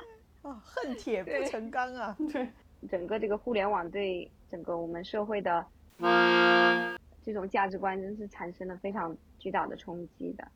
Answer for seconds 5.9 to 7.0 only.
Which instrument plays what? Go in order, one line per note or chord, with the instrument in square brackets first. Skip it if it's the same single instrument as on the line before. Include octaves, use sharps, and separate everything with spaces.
[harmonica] F3 A#3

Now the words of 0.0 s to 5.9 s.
啊，恨铁不成钢啊！对，整个这个互联网对整个我们社会的